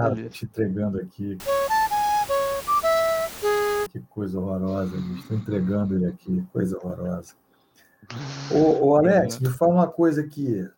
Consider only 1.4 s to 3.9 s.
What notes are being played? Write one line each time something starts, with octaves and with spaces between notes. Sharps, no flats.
C#5
A5
G#5
C#5
D6
E5
G#4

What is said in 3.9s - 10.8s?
que coisa horrorosa, estou entregando ele aqui, coisa horrorosa. Ô, ô Alex, me fala uma coisa aqui.